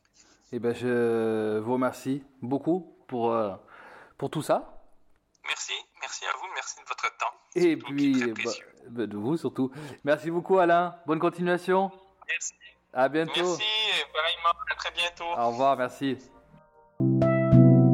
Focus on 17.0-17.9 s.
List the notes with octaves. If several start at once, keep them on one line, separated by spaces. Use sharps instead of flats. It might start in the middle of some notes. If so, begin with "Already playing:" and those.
Already playing: C3 G3 C4 E4
E5
C3 F#3 B3 E4 E5